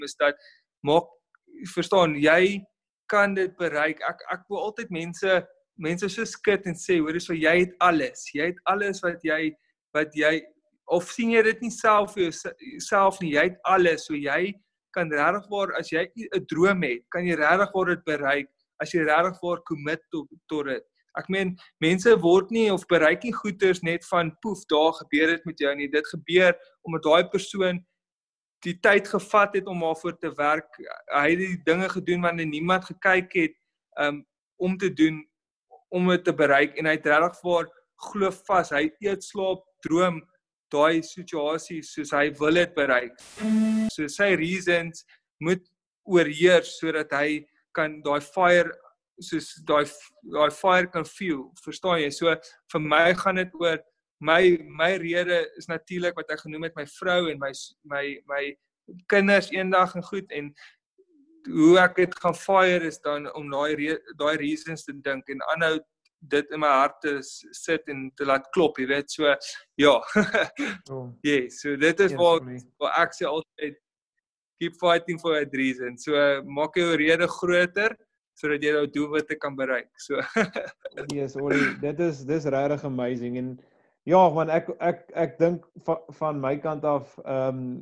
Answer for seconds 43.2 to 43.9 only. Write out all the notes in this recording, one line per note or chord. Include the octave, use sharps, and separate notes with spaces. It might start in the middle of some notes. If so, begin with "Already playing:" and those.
A3